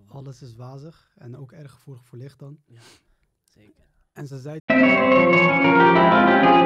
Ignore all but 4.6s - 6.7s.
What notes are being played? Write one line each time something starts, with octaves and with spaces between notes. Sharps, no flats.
C4 E5
G3 C#5
C4 C5
C#5
F3
E3 C#5
C#4
F3 A#4
F3 G4
G#3 E4
C4 F4
C#4 G4
F3 G#4